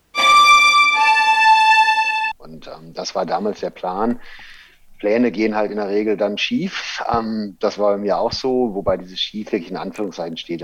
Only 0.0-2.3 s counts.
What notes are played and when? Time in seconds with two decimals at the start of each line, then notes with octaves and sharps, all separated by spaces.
0.19 D6
0.96 A5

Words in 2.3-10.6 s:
Und ähm, das war damals der Plan. Pläne gehen halt in der Regel dann schief. Ähm, das war bei mir auch so, wobei dieses schief wirklich in Anführungszeichen steht.